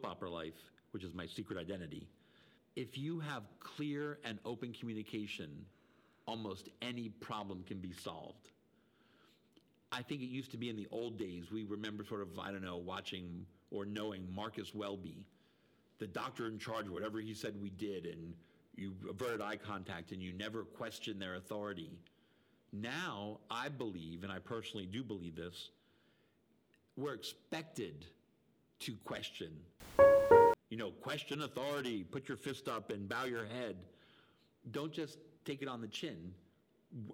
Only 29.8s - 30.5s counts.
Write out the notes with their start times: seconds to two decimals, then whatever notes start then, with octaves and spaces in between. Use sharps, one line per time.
29.99 C#5
30.31 A#4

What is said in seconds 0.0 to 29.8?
opera life, which is my secret identity. If you have clear and open communication, almost any problem can be solved. I think it used to be in the old days, we remember sort of, I don't know, watching or knowing Marcus Welby, the doctor in charge, whatever he said we did, and you averted eye contact and you never question their authority. Now, I believe, and I personally do believe this, we're expected to question.